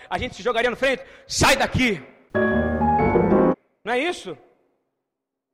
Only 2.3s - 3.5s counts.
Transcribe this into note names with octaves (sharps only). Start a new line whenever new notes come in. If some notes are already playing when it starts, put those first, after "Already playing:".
A2 F#4 D5 D#5 G#6
D#2
D#2 G#5
G1 F#3 A4 C#7
F3 G#3 A#3 A#4 B4
G3 G#3 C4 D#4 F#4